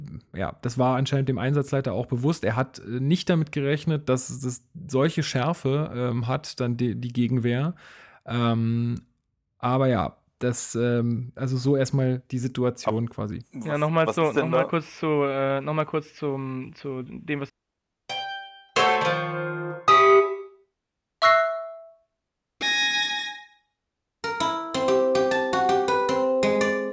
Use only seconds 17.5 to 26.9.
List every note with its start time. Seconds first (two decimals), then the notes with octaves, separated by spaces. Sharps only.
18.09 G5
18.76 A3 F#4 A4 C5 C#5
19.01 D#3 F3
19.88 C#4 E4 G4 D#6
21.22 E5 C#6 E6 F#6 A#6 C7
22.61 G#5 A#6
24.24 A#4
24.40 E4
24.74 C4
24.88 G4
25.15 G4
25.31 A5
25.53 F#4
25.69 G4
25.88 B4
26.09 C4
26.43 G#3
26.61 D5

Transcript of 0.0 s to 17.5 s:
ja, das war anscheinend dem Einsatzleiter auch bewusst. Er hat äh, nicht damit gerechnet, dass es solche Schärfe ähm, hat, dann die, die Gegenwehr. Ähm, aber ja, das, ähm, also so erstmal die Situation quasi. Ja, nochmal zu, noch mal kurz zu, äh, noch mal kurz zum, zu dem, was